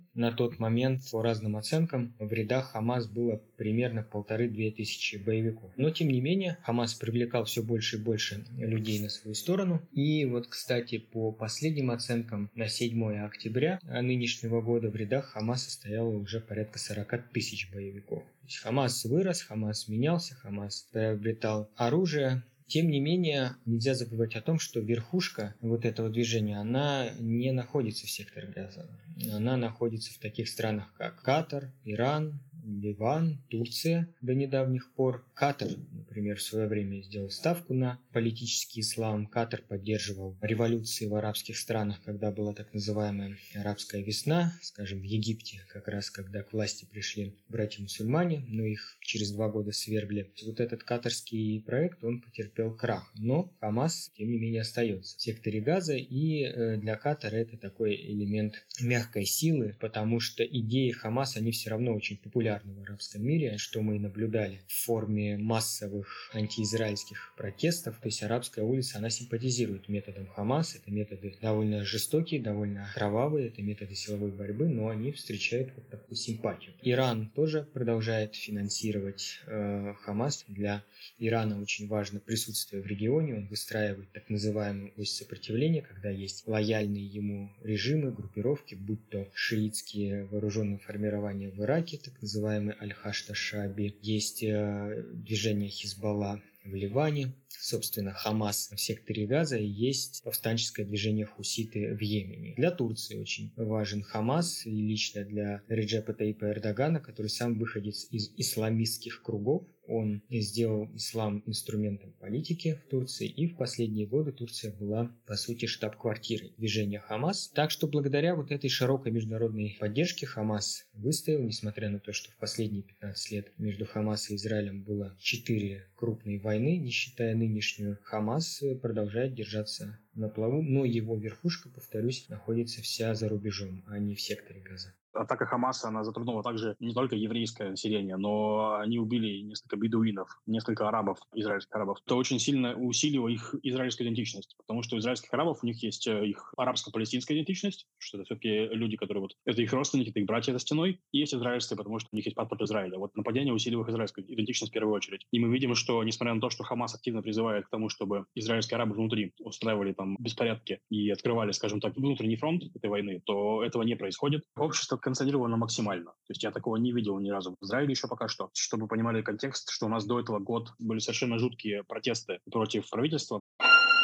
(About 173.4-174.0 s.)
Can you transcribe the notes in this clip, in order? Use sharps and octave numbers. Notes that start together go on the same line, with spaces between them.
F6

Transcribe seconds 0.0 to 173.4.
На тот момент, по разным оценкам, в рядах Хамас было примерно полторы-две тысячи боевиков. Но, тем не менее, Хамас привлекал все больше и больше людей на свою сторону. И вот, кстати, по последним оценкам, на 7 октября нынешнего года в рядах Хамаса стояло уже порядка 40 тысяч боевиков. Хамас вырос, Хамас менялся, Хамас приобретал оружие, тем не менее, нельзя забывать о том, что верхушка вот этого движения, она не находится в секторе Газа. Она находится в таких странах, как Катар, Иран, Ливан, Турция до недавних пор. Катар, например, в свое время сделал ставку на политический ислам. Катар поддерживал революции в арабских странах, когда была так называемая арабская весна, скажем, в Египте, как раз когда к власти пришли братья-мусульмане, но их через два года свергли. Вот этот катарский проект, он потерпел крах. Но Хамас, тем не менее, остается в секторе Газа, и э, для Катара это такой элемент мягкой силы, потому что идеи Хамас, они все равно очень популярны в арабском мире, что мы и наблюдали в форме массовых антиизраильских протестов. То есть арабская улица, она симпатизирует методам Хамас. Это методы довольно жестокие, довольно кровавые, это методы силовой борьбы, но они встречают вот такую симпатию. Иран тоже продолжает финансировать э, Хамас. Для Ирана очень важно присутствие в регионе. Он выстраивает так называемую ось сопротивления, когда есть лояльные ему режимы, группировки, будь то шиитские вооруженные формирования в Ираке, так называемый Аль-Хашта Шаби, есть э, движение Хизбалла в Ливане, собственно, Хамас в секторе Газа и есть повстанческое движение Хуситы в Йемене. Для Турции очень важен Хамас и лично для Реджепа Таипа Эрдогана, который сам выходец из исламистских кругов, он сделал ислам инструментом политики в Турции, и в последние годы Турция была, по сути, штаб-квартирой движения Хамас. Так что благодаря вот этой широкой международной поддержке Хамас выстоял, несмотря на то, что в последние 15 лет между Хамас и Израилем было четыре крупные войны, не считая нынешнюю. Хамас продолжает держаться на плаву, но его верхушка, повторюсь, находится вся за рубежом, а не в секторе Газа. Атака Хамаса, она затронула также не только еврейское население, но они убили несколько бедуинов, несколько арабов, израильских арабов. Это очень сильно усилило их израильскую идентичность, потому что у израильских арабов у них есть э, их арабско-палестинская идентичность, что это все-таки люди, которые вот... Это их родственники, это их братья за стеной, и есть израильская, потому что у них есть паспорт Израиля. Вот нападение усилило их израильскую идентичность в первую очередь. И мы видим, что, несмотря на то, что Хамас активно призывает к тому, чтобы израильские арабы внутри устраивали там беспорядки и открывали, скажем так, внутренний фронт этой войны, то этого не происходит. Общество консолидировано максимально. То есть я такого не видел ни разу в Израиле еще пока что. Чтобы понимали контекст, что у нас до этого год были совершенно жуткие протесты против правительства,